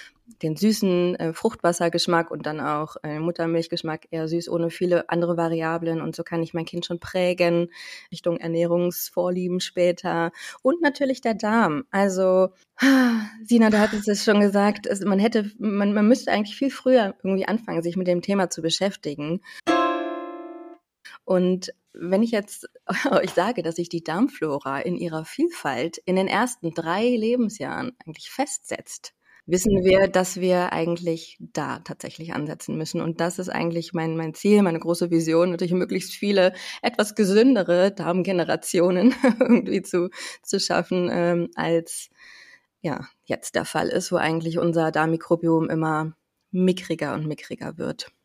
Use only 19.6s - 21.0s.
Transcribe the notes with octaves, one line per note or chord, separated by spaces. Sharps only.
D4 E4 F4 C5 C#5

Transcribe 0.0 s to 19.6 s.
den süßen äh, Fruchtwassergeschmack und dann auch äh, Muttermilchgeschmack eher süß, ohne viele andere Variablen. Und so kann ich mein Kind schon prägen Richtung Ernährungsvorlieben später. Und natürlich der Darm. Also, Sina, du hattest es schon gesagt, es, man hätte, man, man müsste eigentlich viel früher irgendwie anfangen, sich mit dem Thema zu beschäftigen.